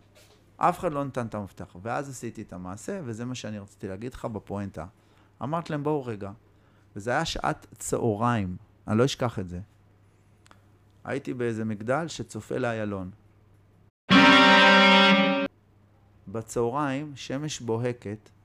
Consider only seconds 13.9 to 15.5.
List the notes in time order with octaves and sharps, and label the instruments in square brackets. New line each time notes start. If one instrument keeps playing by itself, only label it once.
[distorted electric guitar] G3 [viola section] C4 A#5 [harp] C#4